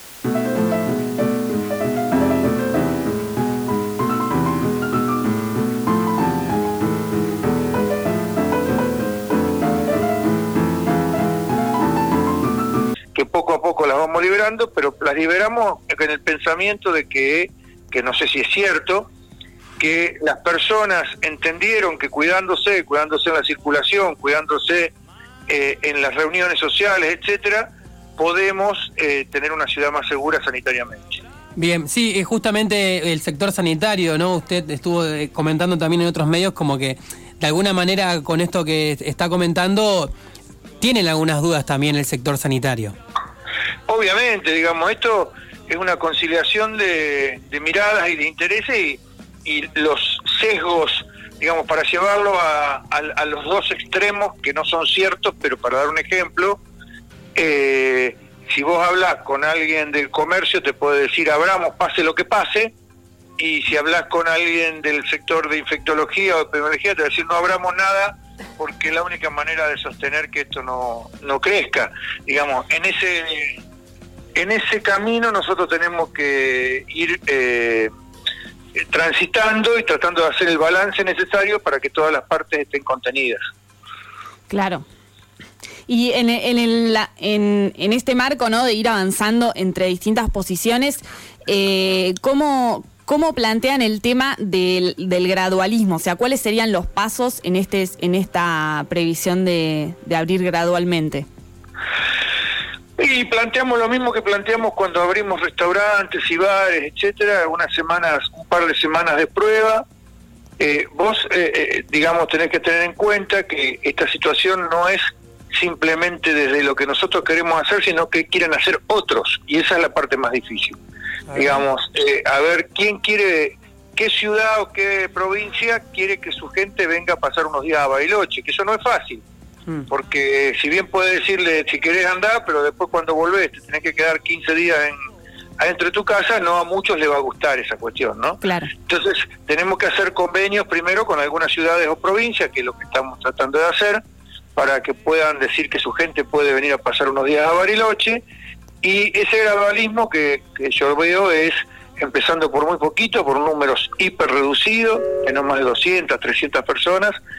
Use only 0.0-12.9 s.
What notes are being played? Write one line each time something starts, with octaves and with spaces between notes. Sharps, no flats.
B2 A3
E5
C5
A2 F3 A3 C5
E5
B2 G#3
B2 A3 D5
G#2 G#3
D5
B2 G#3 E5
F5
F2 C3 G#3 E5
D5
E5
B2 A3 D5
C5
E2 C3 E3 E5
A2 G#3
B2 G#3 G#5
G#2 G#3 B5
B2 A3 C6
E6
C6
E2 C3 E3 B5
C6
B2 G#3
F6
B2 G#3 E6
D6
A2 G#3
B2 A3
A2 F3 A3 C6
B5
E2 C3 F3 A5
G#2 G#3 G#5
G#5
A2 E3 G#3 A4
G#2 E3 G#3
G#4
E2 B2 G#3 A4
G#2 G#3 B4
D5
A2 F3 G#3 E5
F2 D3 A3 E5
B4
E2 B2 A3 C5
B4
G#2 G#3 C5
F2 D3 A3 B4
E2 D3 A3 F5
D5
A2 G#3 E5
F5
E5
A2 E3 G#3
F2 E3 A3
F2 E3 G#3 F5
E5
G#2 E3 G#3 F5
B2 A3 G#5
F5
G#5
B5
E2 C3 E3 A3 A5
A5
F2 D3 A3 B5
C6
B2 A3 D6
E6
B2 A3 D6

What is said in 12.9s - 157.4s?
que poco a poco las vamos liberando, pero las liberamos en el pensamiento de que, que no sé si es cierto, que las personas entendieron que cuidándose, cuidándose en la circulación, cuidándose eh, en las reuniones sociales, etcétera, podemos eh, tener una ciudad más segura sanitariamente. Bien, sí, justamente el sector sanitario, ¿no? Usted estuvo eh, comentando también en otros medios como que de alguna manera con esto que está comentando, tienen algunas dudas también el sector sanitario. Obviamente, digamos, esto es una conciliación de, miradas y de intereses y, los sesgos, digamos, para llevarlo a, a los dos extremos que no son ciertos, pero para dar un ejemplo, eh, si vos hablas con alguien del comercio, te puede decir abramos, pase lo que pase, y si hablas con alguien del sector de infectología o epidemiología, te va a decir no abramos nada porque es la única manera de sostener que esto no, no crezca. Digamos, en ese, en ese camino nosotros tenemos que ir eh, transitando y tratando de hacer el balance necesario para que todas las partes estén contenidas. Claro, y en, en, el, en, en, este marco ¿no? de ir avanzando entre distintas posiciones, eh, ¿cómo, ¿cómo plantean el tema del, del, gradualismo? O sea, ¿cuáles serían los pasos en, este, en esta previsión de, de abrir gradualmente? Y planteamos lo mismo que planteamos cuando abrimos restaurantes y bares, etcétera, unas semanas, un par de semanas de prueba. Eh, vos, eh, eh digamos, tenés que tener en cuenta que esta situación no es simplemente desde lo que nosotros queremos hacer, sino que quieren hacer otros. Y esa es la parte más difícil. Digamos, eh, a ver, ¿quién quiere qué ciudad o qué provincia quiere que su gente venga a pasar unos días a Bariloche, que eso no es fácil. Mm. Porque si bien puede decirle si querés andar, pero después cuando volvés te tenés que quedar 15 días en, adentro de tu casa, no a muchos les va a gustar esa cuestión, ¿no? Claro. Entonces tenemos que hacer convenios primero con algunas ciudades o provincias, que es lo que estamos tratando de hacer, para que puedan decir que su gente puede venir a pasar unos días a Bariloche. Y ese gradualismo que, que yo veo es empezando por muy poquito, por números hiper reducidos, no más de 200, 300 personas,